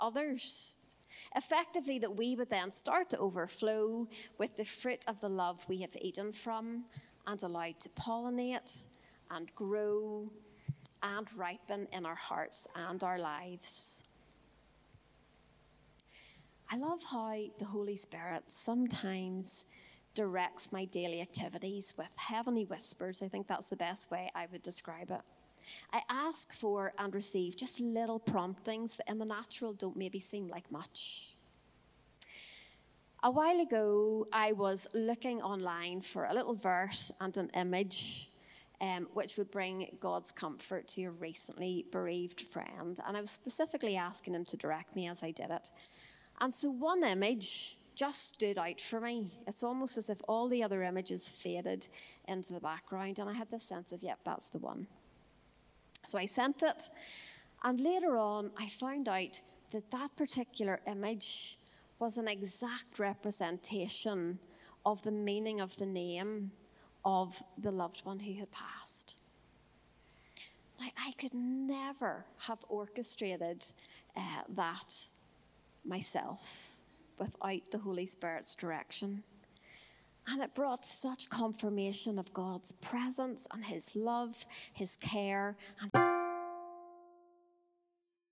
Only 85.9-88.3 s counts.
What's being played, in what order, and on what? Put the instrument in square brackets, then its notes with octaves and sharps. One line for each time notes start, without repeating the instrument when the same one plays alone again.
[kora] F4 D5 G5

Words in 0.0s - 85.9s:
others. Effectively, that we would then start to overflow with the fruit of the love we have eaten from and allowed to pollinate and grow and ripen in our hearts and our lives. I love how the Holy Spirit sometimes directs my daily activities with heavenly whispers. I think that's the best way I would describe it. I ask for and receive just little promptings that in the natural don't maybe seem like much. A while ago, I was looking online for a little verse and an image um, which would bring God's comfort to a recently bereaved friend. And I was specifically asking him to direct me as I did it. And so one image just stood out for me. It's almost as if all the other images faded into the background. And I had this sense of, yep, that's the one. So I sent it. And later on, I found out that that particular image was an exact representation of the meaning of the name of the loved one who had passed. Now, I could never have orchestrated uh, that myself without the Holy Spirit's direction. And it brought such confirmation of God's presence and His love, His care, and